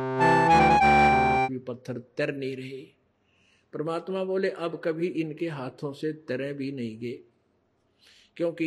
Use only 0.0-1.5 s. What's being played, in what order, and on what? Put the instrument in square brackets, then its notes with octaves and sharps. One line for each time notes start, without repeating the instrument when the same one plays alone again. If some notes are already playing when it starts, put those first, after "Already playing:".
Already playing: [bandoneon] C3
E3 A5
D2 G#5
G5
G#5
D2 G5
C3